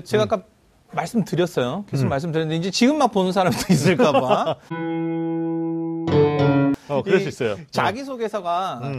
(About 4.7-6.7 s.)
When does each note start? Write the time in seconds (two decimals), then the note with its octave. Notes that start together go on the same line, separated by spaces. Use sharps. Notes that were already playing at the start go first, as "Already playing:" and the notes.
Already playing: E3
6.07 E3
6.12 D3
6.39 C#3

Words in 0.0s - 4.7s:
제가 음. 아까 말씀드렸어요. 계속 말씀드렸는데 이제 지금 막 보는 사람도 있을까봐.